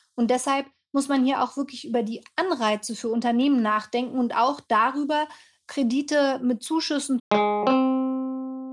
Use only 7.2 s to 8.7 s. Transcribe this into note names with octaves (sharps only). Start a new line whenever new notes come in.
G#3
C4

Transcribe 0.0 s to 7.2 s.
Und deshalb muss man hier auch wirklich über die Anreize für Unternehmen nachdenken und auch darüber, Kredite mit Zuschüssen